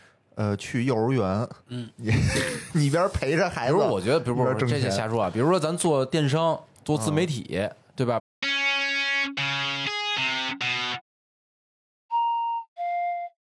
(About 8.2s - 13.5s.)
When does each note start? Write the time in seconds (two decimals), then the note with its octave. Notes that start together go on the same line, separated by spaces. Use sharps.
8.43 C#4
9.38 C#3
9.87 G#4
10.17 C3
10.61 B2
12.11 A#5
12.77 F5